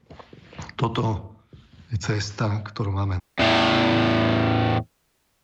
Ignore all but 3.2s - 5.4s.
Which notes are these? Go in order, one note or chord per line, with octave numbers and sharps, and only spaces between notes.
E2 A2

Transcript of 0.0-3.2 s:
toto je cesta, ktorú máme